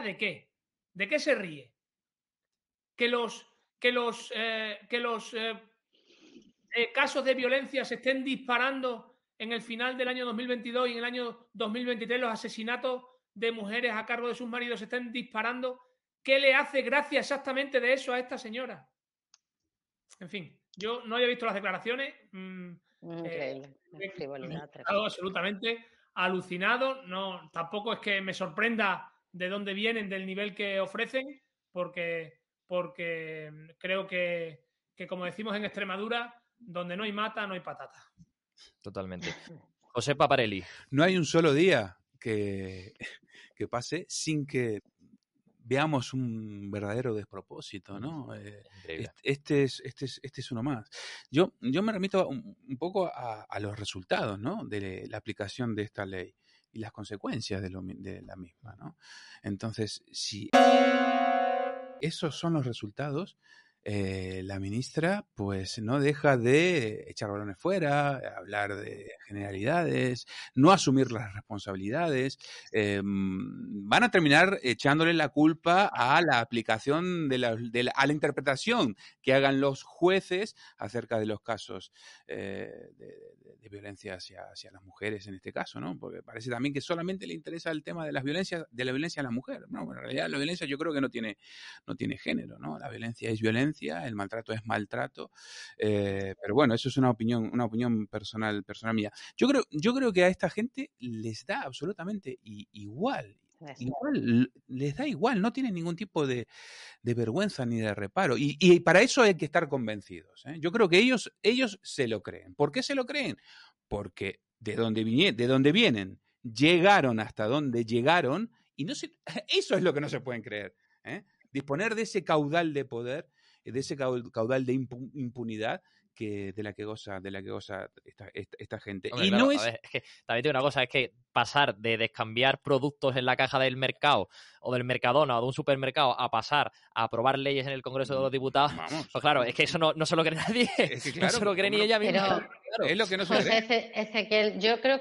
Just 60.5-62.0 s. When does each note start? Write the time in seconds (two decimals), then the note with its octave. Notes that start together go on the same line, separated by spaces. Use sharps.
60.53 B3 C4 C#5 F5 F#5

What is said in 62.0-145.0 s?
esos son los resultados, eh, la ministra pues no deja de echar balones fuera, hablar de generalidades, no asumir las responsabilidades, eh, van a terminar echándole la culpa a la aplicación de la, a la interpretación que hagan los jueces acerca de los casos eh, de, de, violencia hacia, hacia las mujeres en este caso, ¿no? Porque parece también que solamente le interesa el tema de las violencias, de la violencia a la mujer. No, en realidad la violencia yo creo que no tiene, no tiene género, ¿no? La violencia es violencia el maltrato es maltrato, eh, pero bueno, eso es una opinión, una opinión personal, personal mía. Yo creo, yo creo que a esta gente les da absolutamente igual, Igual, les da igual, no tienen ningún tipo de, vergüenza ni de reparo. Y, para eso hay que estar convencidos. ¿eh? Yo creo que ellos, ellos se lo creen. ¿Por qué se lo creen? Porque de donde, de donde vienen, llegaron hasta donde llegaron, y no se, eso es lo que no se pueden creer. ¿eh? Disponer de ese caudal de poder de ese caudal de impunidad que de la que goza de la que goza esta, esta, gente. Y no es... es que también tengo una cosa es que pasar de descambiar productos en la caja del mercado o del mercadona o de un supermercado a pasar a aprobar leyes en el Congreso de los Diputados pues claro es que eso no, no se lo cree nadie. No se lo cree ni ella misma. Es lo que no se pues cree. Ezequiel yo creo